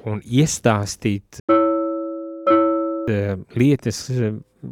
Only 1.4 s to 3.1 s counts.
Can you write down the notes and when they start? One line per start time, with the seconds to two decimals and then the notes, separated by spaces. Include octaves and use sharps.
1.49 E4 C#5 E6
2.47 E4 C#5 E6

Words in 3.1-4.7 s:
uh, lietas, uh,